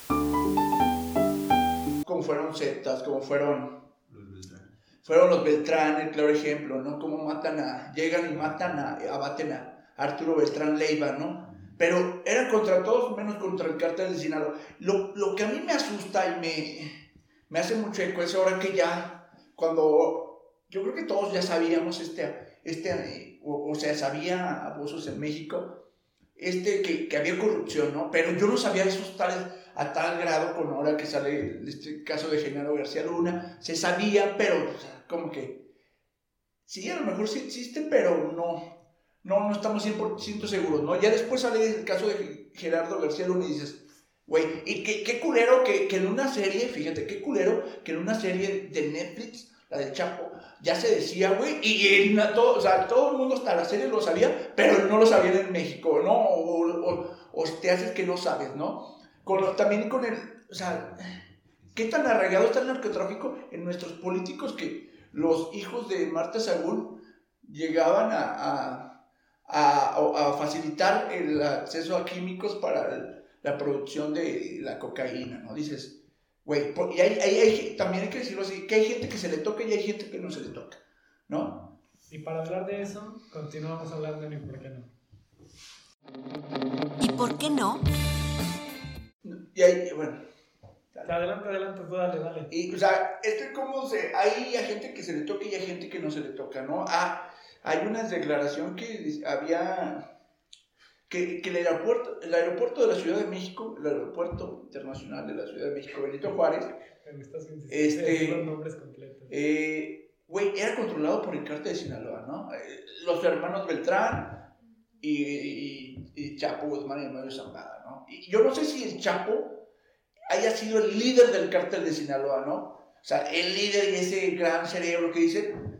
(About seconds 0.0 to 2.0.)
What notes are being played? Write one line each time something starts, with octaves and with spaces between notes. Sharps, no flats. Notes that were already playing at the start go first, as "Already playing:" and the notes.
D2 D6
B5
D3 G3
A5
A5
E2 G5
D3 G3 E5
E2 G5
D3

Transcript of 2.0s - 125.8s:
Como fueron Zetas, como fueron Los Beltrán. fueron los Beltrán, el claro ejemplo, ¿no? Cómo matan a, llegan y matan a, abaten a Arturo Beltrán Leiva, ¿no? Pero era contra todos menos contra el cártel de Sinaloa. Lo, lo que a mí me asusta y me, me hace mucho eco es ahora que ya, cuando yo creo que todos ya sabíamos este, este o, sea, sabía abusos en México, este, que, había corrupción, ¿no? Pero yo no sabía esos tales, a tal grado con ahora que sale este caso de Genaro García Luna, se sabía, pero como que sí, a lo mejor sí existe, pero no, no, no estamos 100% seguros, ¿no? Ya después sale el caso de Gerardo García Luna y dices, güey, y qué, qué culero que, que en una serie, fíjate, qué culero que en una serie de Netflix, la del Chapo, ya se decía, güey, y en todo, o sea, todo el mundo hasta la serie lo sabía, pero no lo sabían en México, ¿no? O, o- te haces que no sabes, ¿no? Con también con el, o sea, ¿qué tan arraigado está el narcotráfico en nuestros políticos que los hijos de Marta Sagún llegaban a, a, a- a facilitar el acceso a químicos para el- la producción de la cocaína, ¿no? Dices, güey, y hay, hay- hay- también hay que decirlo así, que hay gente que se le toca y hay gente que no se le toca, ¿no? Y para hablar de eso, continuamos hablando de por qué no. ¿Y por qué no? Y hay, bueno, Adelante, adelante, tú dale, dale. Y, o sea, esto es como se. Hay a gente que se le toca y hay gente que no se le toca, ¿no? Ah, hay una declaración que había. Que, que el, aeropuerto, el aeropuerto de la Ciudad de México, el aeropuerto internacional de la Ciudad de México, Benito Juárez, Me Este- los nombres completos. eh, güey, era controlado por el cártel de Sinaloa, ¿no? Eh, los hermanos Beltrán y, y- y Chapo Guzmán y Mario Zambada, ¿no? Y yo no sé si el Chapo haya sido el líder del cártel de Sinaloa, ¿no? O sea, el líder y ese gran cerebro que dice,